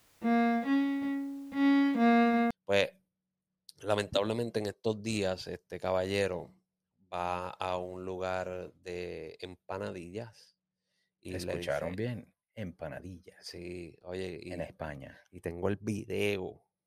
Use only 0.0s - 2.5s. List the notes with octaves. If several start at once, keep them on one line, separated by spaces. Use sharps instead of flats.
A#3
C#4
C#4
A#3